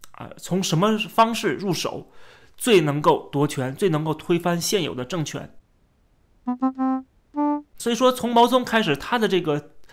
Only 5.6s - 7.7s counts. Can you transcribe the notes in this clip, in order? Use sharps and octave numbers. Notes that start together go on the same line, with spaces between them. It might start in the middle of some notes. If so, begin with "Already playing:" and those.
B3
C4
C4
D4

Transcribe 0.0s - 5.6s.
啊，从什么方式入手。最能够夺权，最能够推翻现有的政权。